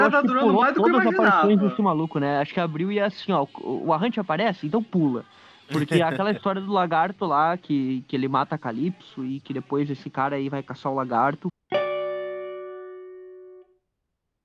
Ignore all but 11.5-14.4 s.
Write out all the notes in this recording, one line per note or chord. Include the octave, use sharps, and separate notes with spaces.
F#4 D5